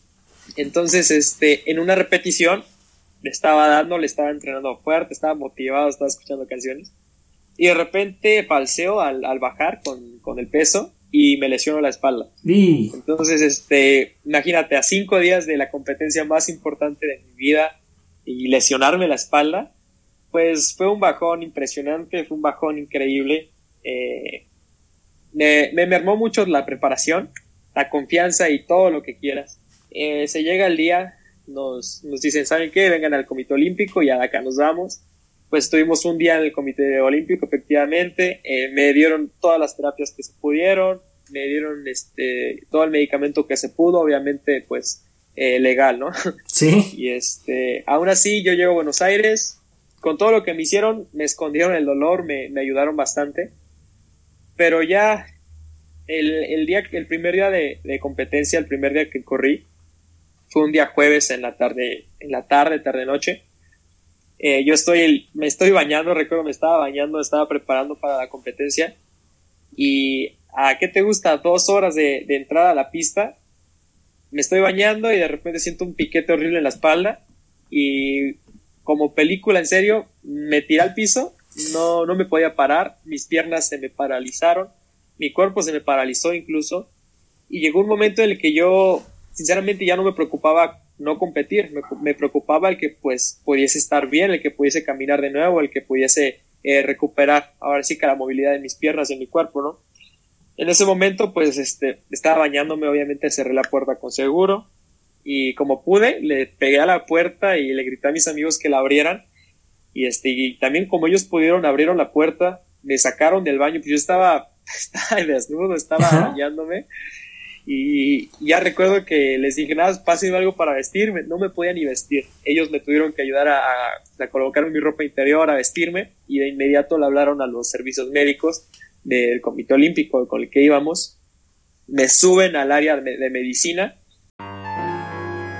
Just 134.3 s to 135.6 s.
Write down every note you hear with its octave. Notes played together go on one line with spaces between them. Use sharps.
G2 A#5
A5
E3 A3 C#4 F4
G#5
G2